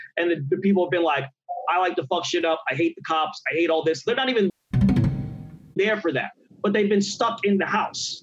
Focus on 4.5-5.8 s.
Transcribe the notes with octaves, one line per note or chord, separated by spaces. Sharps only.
B2
G3
B3
A2
D#3